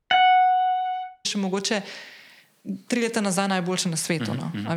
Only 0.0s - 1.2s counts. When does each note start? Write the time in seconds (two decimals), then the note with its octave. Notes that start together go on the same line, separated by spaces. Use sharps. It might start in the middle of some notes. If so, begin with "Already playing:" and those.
0.11 F#5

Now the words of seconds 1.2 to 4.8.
še mogoče tri leta nazaj najboljše na svetu, no? mm -hmm.